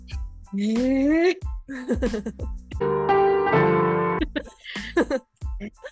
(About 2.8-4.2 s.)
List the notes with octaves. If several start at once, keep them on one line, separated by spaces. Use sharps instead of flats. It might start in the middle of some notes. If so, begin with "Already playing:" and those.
Already playing: D2 D3 G3 A#4
G4
G4
G2 D3 F3 A4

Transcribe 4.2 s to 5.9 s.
え、